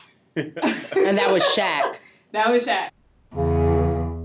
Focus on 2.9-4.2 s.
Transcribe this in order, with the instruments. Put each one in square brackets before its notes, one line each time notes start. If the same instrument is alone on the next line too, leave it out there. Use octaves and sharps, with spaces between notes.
[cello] E2 [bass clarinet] C#3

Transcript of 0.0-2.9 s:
And that was Shaq. That was Shaq.